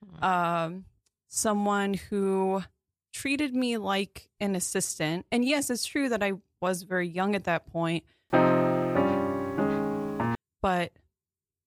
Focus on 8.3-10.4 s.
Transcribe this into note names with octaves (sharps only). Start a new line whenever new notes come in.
C3 F3 C4 D#4
G2 G3 C#4 F4
D#3 G#3 C#4 G#4
A#2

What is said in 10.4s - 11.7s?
but